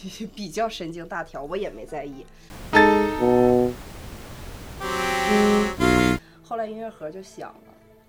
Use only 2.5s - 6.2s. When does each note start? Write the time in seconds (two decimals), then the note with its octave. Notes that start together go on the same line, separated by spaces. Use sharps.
2.73 G#3 D#4 A4 A6
3.20 B2
4.81 F#3 C4 G4
5.28 G#3
5.80 B1 F#3 F4 F5